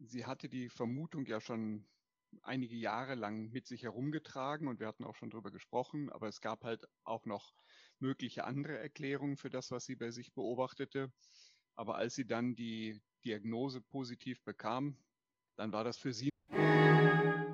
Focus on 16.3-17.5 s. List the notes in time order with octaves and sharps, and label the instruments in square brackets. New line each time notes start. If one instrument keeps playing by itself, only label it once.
[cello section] D#3 E3 F#4 [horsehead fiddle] D4 G#4